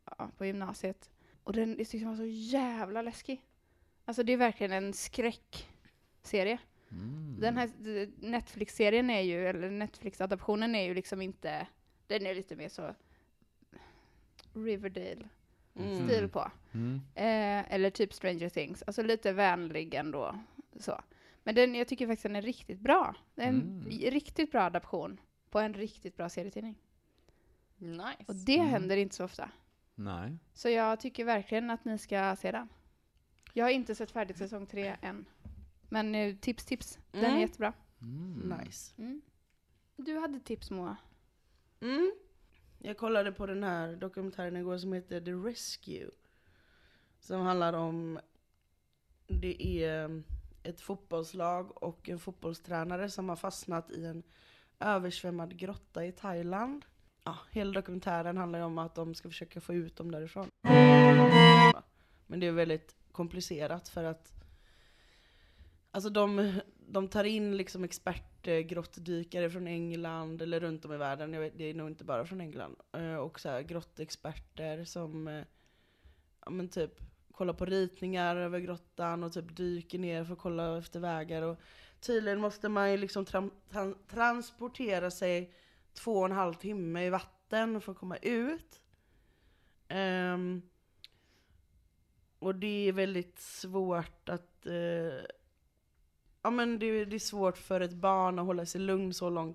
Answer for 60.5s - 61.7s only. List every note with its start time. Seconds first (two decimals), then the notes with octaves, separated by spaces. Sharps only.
60.66 D3 B3
61.27 E3 A#3 B5